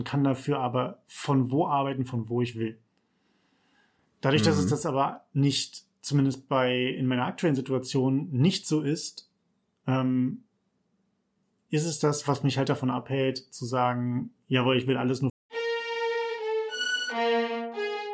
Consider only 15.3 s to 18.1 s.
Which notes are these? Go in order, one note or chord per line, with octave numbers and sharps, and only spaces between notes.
A#4
A4
F#6
A#3
G#4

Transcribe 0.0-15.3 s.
kann dafür aber von wo arbeiten, von wo ich will. Dadurch, mhm. dass es mhm. das aber nicht zumindest bei in meiner aktuellen Situation nicht so ist, ähm, ist es das, was mich halt davon abhält, zu sagen, jawohl, ich will alles nur